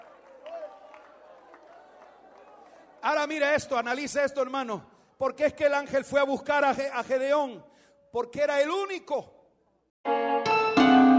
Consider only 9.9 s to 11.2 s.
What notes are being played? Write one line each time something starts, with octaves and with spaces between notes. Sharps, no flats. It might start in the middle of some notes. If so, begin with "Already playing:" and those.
A#3 C#4
A4 A5 E6
G#3 C4 D4 F4 F#5 G5 D6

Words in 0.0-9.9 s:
Ahora mire esto, analice esto, hermano. ¿Por qué es que el ángel fue a buscar a, Gedeón? Porque era el único,